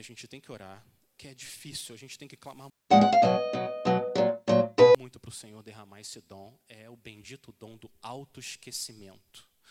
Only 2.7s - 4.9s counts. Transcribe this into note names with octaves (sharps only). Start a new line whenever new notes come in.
A#2 F3 G#3 F#5
F#5
F5
B2 F#3 D#5
B2 F#3
B2 F#3
A#2 F#3
A#2 F#3
B2 B4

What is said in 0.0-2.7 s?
gente tem que orar, que é difícil, a gente tem que clamar